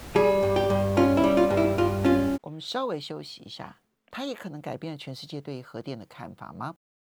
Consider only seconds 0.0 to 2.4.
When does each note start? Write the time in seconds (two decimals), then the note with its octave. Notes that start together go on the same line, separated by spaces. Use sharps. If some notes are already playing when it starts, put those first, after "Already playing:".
0.16 G3 G#4
0.43 G2
0.56 G4
0.70 G2
0.97 C#4 F4
1.17 E4
1.24 G3
1.37 F4
1.51 G2
1.57 E4
1.78 G2 F4
2.05 C#4 F4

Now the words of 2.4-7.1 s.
我们稍微休息一下，它也可能改变了全世界对于核电的看法吗？